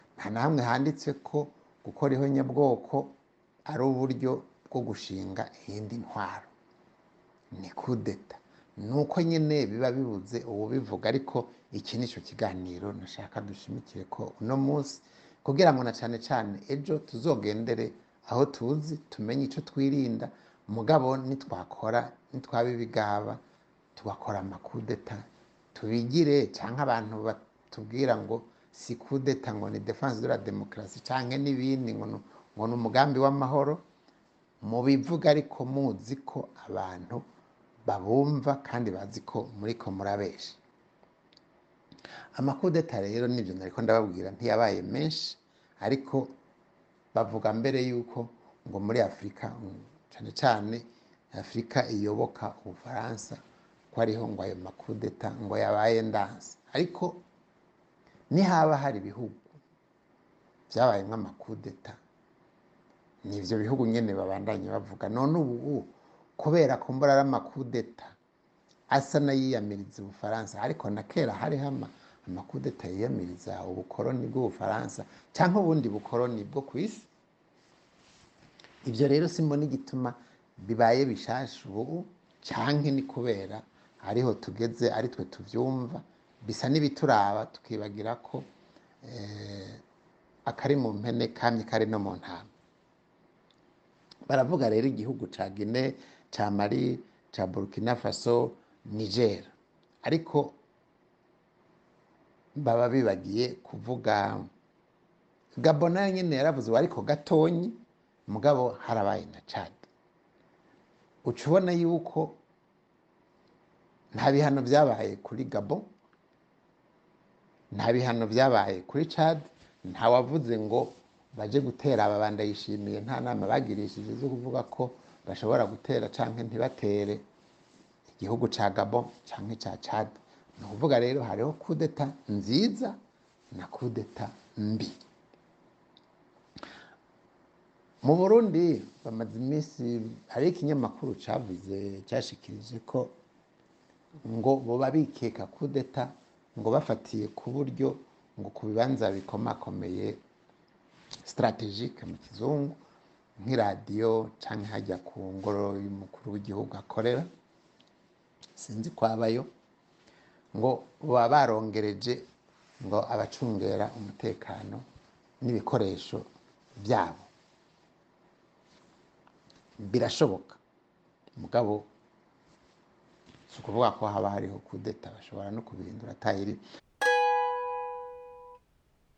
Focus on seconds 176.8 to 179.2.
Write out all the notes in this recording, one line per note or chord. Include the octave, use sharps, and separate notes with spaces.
B4 G#5